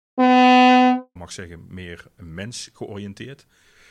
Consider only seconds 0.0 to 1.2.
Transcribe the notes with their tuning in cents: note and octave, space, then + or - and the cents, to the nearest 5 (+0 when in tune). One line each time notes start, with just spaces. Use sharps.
B3 +35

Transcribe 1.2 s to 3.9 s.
mag zeggen, meer mens georiënteerd.